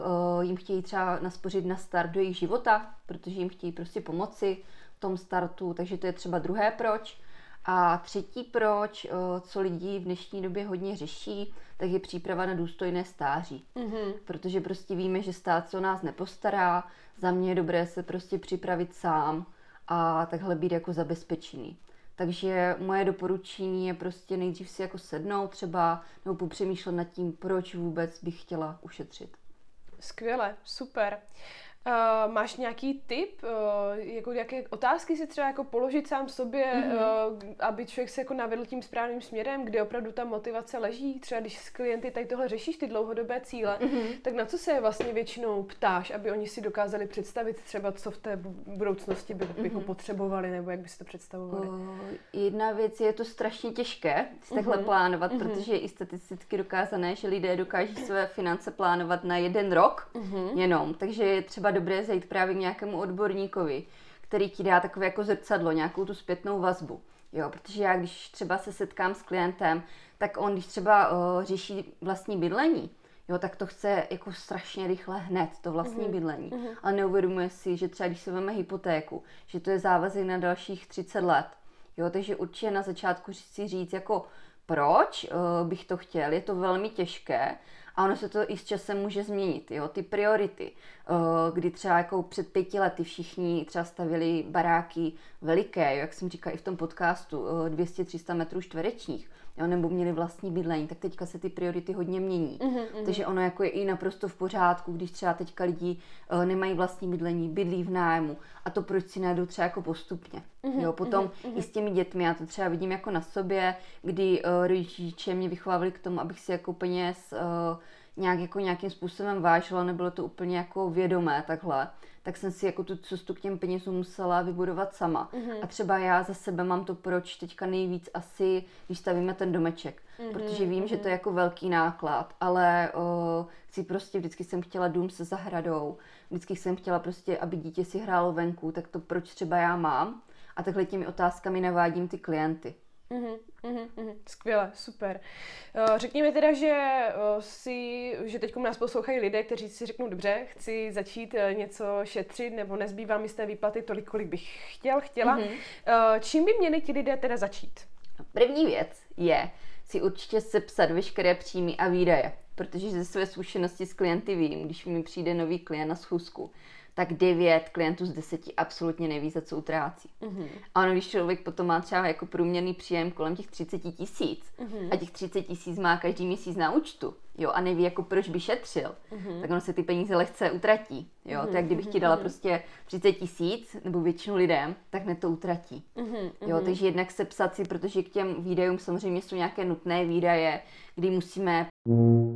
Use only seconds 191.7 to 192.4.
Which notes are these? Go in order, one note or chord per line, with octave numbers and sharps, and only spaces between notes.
A#2